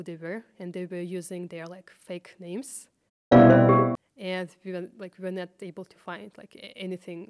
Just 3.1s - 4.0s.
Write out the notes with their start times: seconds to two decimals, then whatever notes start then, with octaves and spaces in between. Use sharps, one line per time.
3.31 B2 G3 C4 E4 D5 F5
3.50 C5 E5
3.69 G4